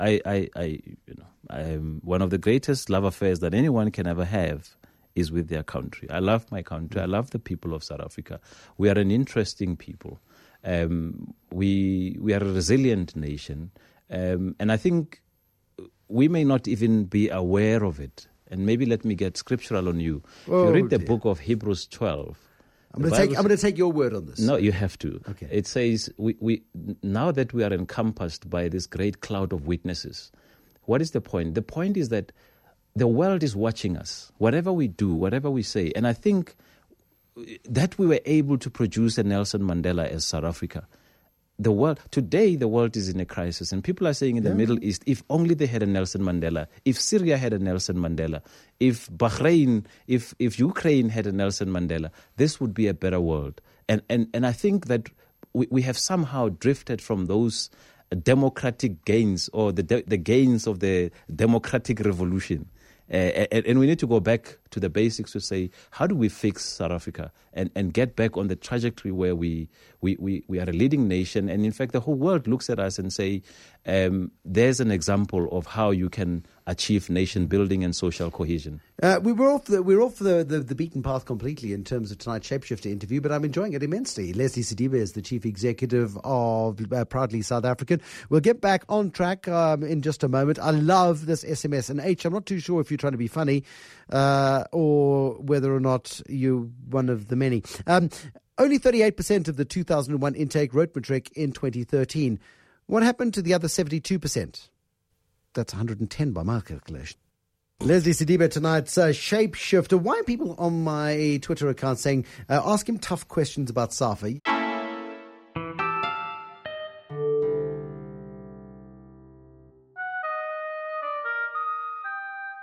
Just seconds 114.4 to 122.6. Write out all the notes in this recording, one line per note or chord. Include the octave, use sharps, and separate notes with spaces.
A3 A#3 C#4 E4 A4 E5
E3
G4 A5 E6
F5
D#5
D3
C2
F#5
D#5
D5
A#4
D#6
G5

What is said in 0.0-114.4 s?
I, I, I you know I am one of the greatest love affairs that anyone can ever have is with their country. I love my country. I love the people of South Africa. We are an interesting people. Um, we we are a resilient nation, um, and I think we may not even be aware of it and maybe let me get scriptural on you. Oh, if you oh, read the dear. book of Hebrews 12, I'm going, take, I'm going, to take, your word on this. No, you have to. Okay. It says, we, we, now that we are encompassed by this great cloud of witnesses, what is the point? The point is that the world is watching us, whatever we do, whatever we say. And I think that we were able to produce a Nelson Mandela as South Africa the world today the world is in a crisis and people are saying in the yeah. middle east if only they had a nelson mandela if syria had a nelson mandela if bahrain if if ukraine had a nelson mandela this would be a better world and and and i think that we, we have somehow drifted from those democratic gains or the the gains of the democratic revolution uh, and, and, we need to go back to the basics to say, how do we fix South Africa and, and get back on the trajectory where we, we, we, we are a leading nation? And in fact, the whole world looks at us and say, um, there's an example of how you can achieve nation building and social cohesion. Uh, we were off the we're off the, the, the, beaten path completely in terms of tonight's shapeshifter interview, but I'm enjoying it immensely. Leslie Sedibe is the chief executive of uh, Proudly South African. We'll get back on track um, in just a moment. I love this SMS and H. I'm not too sure if you're trying to be funny uh, or whether or not you're one of the many. Um, only 38% of the 2001 intake wrote matric in 2013. What happened to the other 72%? That's 110 by my calculation. Leslie Sedibe tonight's uh, shapeshifter. Why are people on my Twitter account saying, uh, ask him tough questions about SAFA?